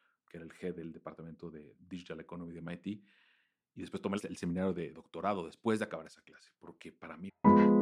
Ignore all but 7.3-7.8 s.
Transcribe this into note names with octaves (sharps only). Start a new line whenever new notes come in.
F3 G#3 B3 B5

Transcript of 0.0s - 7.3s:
que era el jefe del departamento de Digital Economy de MIT, y después tomé el seminario de doctorado después de acabar esa clase, porque para mí